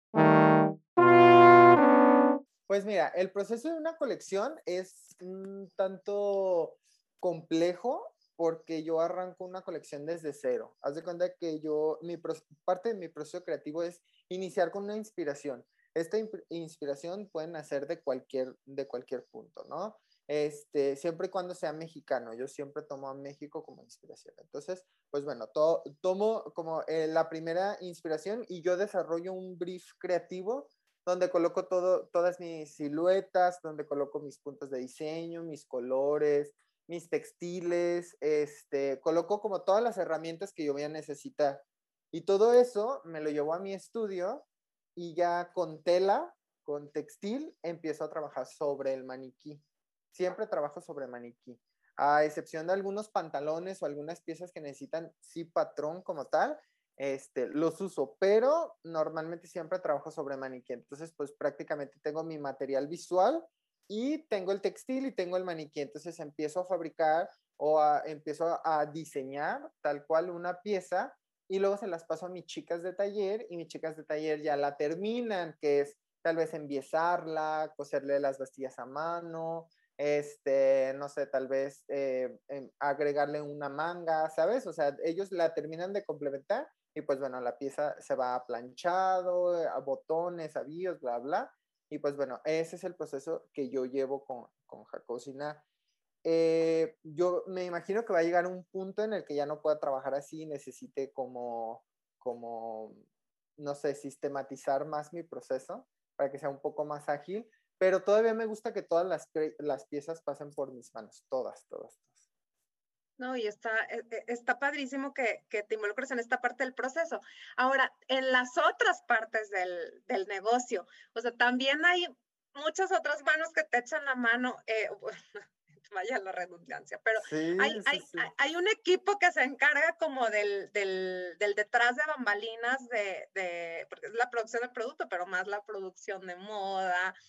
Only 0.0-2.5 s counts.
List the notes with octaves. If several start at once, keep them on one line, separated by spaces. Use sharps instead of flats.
D#3 G3 A3
B2 F4
B3 C#4 D4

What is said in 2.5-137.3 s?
pues mira, el proceso de una colección es un tanto complejo porque yo arranco una colección desde cero. Haz de cuenta que yo, mi parte de mi proceso creativo es iniciar con una inspiración. Esta inspiración puede nacer de cualquier, de cualquier punto, ¿no? Este, siempre y cuando sea mexicano, yo siempre tomo a México como inspiración. Entonces, pues bueno, tomo como eh, la primera inspiración y yo desarrollo un brief creativo donde coloco todo, todas mis siluetas, donde coloco mis puntos de diseño, mis colores, mis textiles, este, coloco como todas las herramientas que yo voy a necesitar. Y todo eso me lo llevo a mi estudio y ya con tela, con textil, empiezo a trabajar sobre el maniquí. Siempre trabajo sobre maniquí. A excepción de algunos pantalones o algunas piezas que necesitan sí patrón como tal, este, los uso, pero normalmente siempre trabajo sobre maniquí. Entonces, pues prácticamente tengo mi material visual y tengo el textil y tengo el maniquí. Entonces empiezo a fabricar o empiezo a diseñar tal cual una pieza y luego se las paso a mis chicas de taller y mis chicas de taller ya la terminan, que es tal vez enviesarla, coserle las vastillas a mano, este, no sé, tal vez eh, em, agregarle una manga, ¿sabes? O sea, ellos la terminan de complementar y pues bueno, la pieza se va a planchado, a botones, a bla, bla. Y pues bueno, ese es el proceso que yo llevo con, con Jacocina. Eh, yo me imagino que va a llegar un punto en el que ya no pueda trabajar así, necesite como, como, no sé, sistematizar más mi proceso para que sea un poco más ágil, pero todavía me gusta que todas las, las piezas pasen por mis manos, todas, todas, todas. No, y está, e, e, está padrísimo que, que, te involucres en esta parte del proceso. Ahora, en las otras partes del, del negocio, o sea, también hay muchas otras manos que te echan la mano, eh, vaya la redundancia, pero hay, hay, hay, un equipo que se encarga como del, del, del detrás de bambalinas de, de, porque es la producción del producto, pero más la producción de moda,